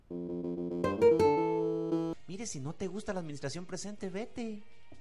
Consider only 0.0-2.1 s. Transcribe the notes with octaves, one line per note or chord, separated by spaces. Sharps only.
F2
F2
F2
F2
F2
G2 C5
A2 A#4
E3
A4
D3
E3
E3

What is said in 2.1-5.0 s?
Mire, si no te gusta la administración presente, vete.